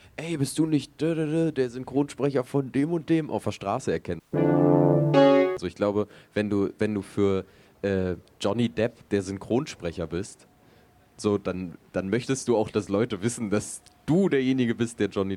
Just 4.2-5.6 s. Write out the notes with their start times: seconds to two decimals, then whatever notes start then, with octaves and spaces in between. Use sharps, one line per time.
4.34 F2 D3 E3 D4
5.14 C#4 F#4 G#4 C#5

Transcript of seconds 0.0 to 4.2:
ey, bist du nicht der Synchronsprecher von dem und dem auf der Straße erkennen?